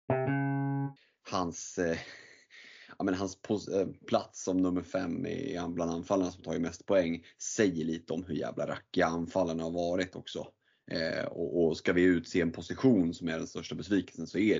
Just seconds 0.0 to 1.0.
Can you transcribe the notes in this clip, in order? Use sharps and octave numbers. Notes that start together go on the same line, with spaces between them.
C3
C#3